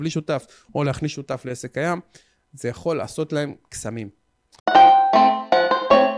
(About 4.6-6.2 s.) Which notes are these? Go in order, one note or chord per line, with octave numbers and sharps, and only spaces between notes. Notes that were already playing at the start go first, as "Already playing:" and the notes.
F#5
F3 G5
A3 C4
F3 F#5
C5
A3 C4 C#5